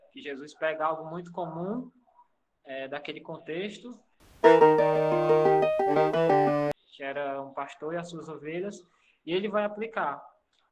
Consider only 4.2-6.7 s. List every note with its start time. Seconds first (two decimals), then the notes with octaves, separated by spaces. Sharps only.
4.44 E3 A#4
4.61 D#3 A#4
4.78 D#3 D5
4.95 D5
5.12 F4
5.29 A#4
5.45 G4
5.62 D#5
5.79 G4
5.87 D3
5.96 D#3 G4
6.13 E3 B4
6.29 D3 G4
6.47 D4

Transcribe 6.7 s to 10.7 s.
que era um pastor e as suas ovelhas, e ele vai aplicar.